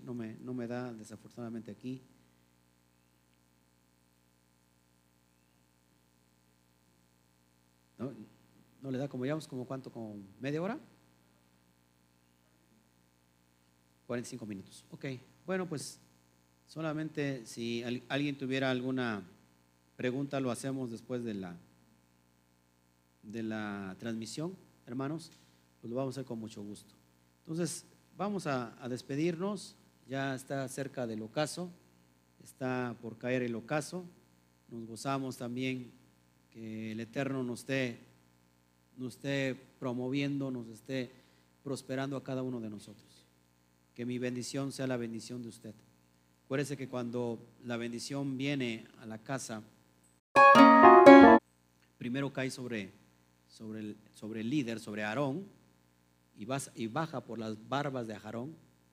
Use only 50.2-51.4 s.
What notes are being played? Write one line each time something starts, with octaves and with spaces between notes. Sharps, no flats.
C#5 G#5
A#3 C#4 D#5
F4 F#4 G#5
C#4 C#5
A#3 E4 A5